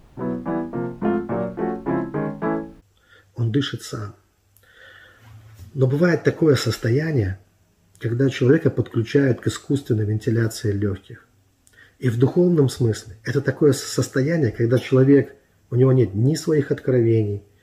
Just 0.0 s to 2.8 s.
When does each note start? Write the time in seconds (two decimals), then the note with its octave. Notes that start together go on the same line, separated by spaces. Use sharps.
0.17 B2 F#3 B3 E4
0.46 E3 G3 B3 E4
0.73 C3 F3 A#3
1.02 G#2 F3 A3 C4 F4
1.29 A#2 F#3 A#3 D4
1.57 F3 A3 C#4 F#4
1.86 C#3 F3 G#3 C4 E4
2.14 D#3 G#3 C#4
2.42 E3 A3 C#4 E4 A4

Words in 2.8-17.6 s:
он дышит сам. Но бывает такое состояние, когда человека подключают к искусственной вентиляции легких. И в духовном смысле это такое состояние, когда человек, у него нет ни своих откровений,